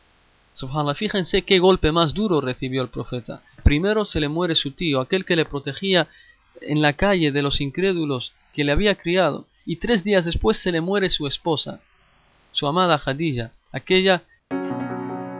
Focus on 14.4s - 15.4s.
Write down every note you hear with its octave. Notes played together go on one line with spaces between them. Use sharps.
F#3 C#4
B2
C#4
F#3
F#3